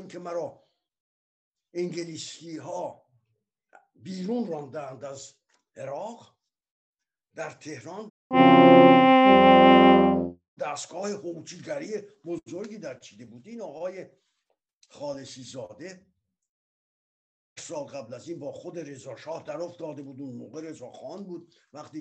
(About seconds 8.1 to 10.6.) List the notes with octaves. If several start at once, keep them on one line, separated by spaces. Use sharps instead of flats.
F#2 C#3 F3 C4
F2 G3